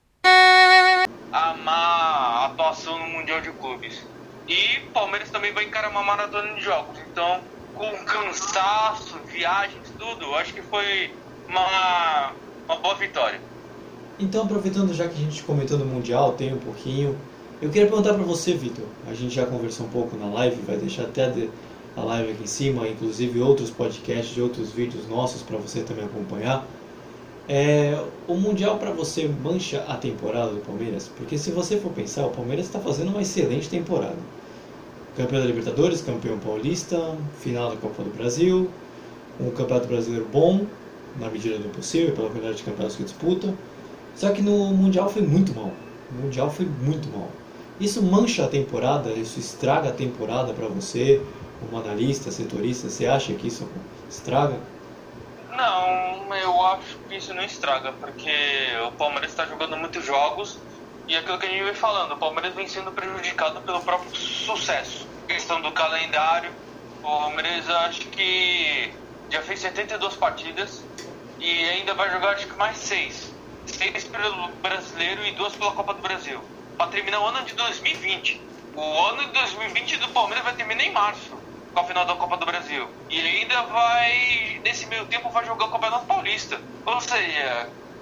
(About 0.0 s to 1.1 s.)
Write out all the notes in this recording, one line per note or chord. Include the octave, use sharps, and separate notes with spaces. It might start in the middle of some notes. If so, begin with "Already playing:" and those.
F#4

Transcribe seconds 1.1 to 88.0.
a má atuação no Mundial de Clubes. E Palmeiras também vai encarar uma maratona de jogos. Então, com cansaço, viagens, tudo, acho que foi uma, uma boa vitória. Então, aproveitando já que a gente comentou no Mundial, tem um pouquinho, eu queria perguntar para você, Vitor. A gente já conversou um pouco na live, vai deixar até a live aqui em cima, inclusive outros podcasts outros vídeos nossos para você também acompanhar. É, o Mundial para você mancha a temporada do Palmeiras? Porque se você for pensar, o Palmeiras está fazendo uma excelente temporada. Campeão da Libertadores, campeão paulista, final da Copa do Brasil, um campeonato brasileiro bom, na medida do possível, pela quantidade de campeonatos que disputa. Só que no Mundial foi muito mal. O Mundial foi muito mal. Isso mancha a temporada, isso estraga a temporada para você, como analista, setorista. Você acha que isso estraga? Não, eu acho que isso não estraga, porque o Palmeiras está jogando muitos jogos e aquilo que a gente vem falando, o Palmeiras vem sendo prejudicado pelo próprio sucesso. questão do calendário, o Palmeiras acho que já fez 72 partidas e ainda vai jogar acho que mais 6 seis pelo brasileiro e duas pela Copa do Brasil. Para terminar o ano de 2020. O ano de 2020 do Palmeiras vai terminar em março, com a final da Copa do Brasil. E ainda vai, nesse meio tempo, vai jogar o Campeonato Paulista. Ou seja,